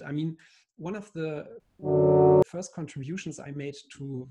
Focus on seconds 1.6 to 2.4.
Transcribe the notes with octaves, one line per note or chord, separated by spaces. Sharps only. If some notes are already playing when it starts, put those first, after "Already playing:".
F#2 D3 F#3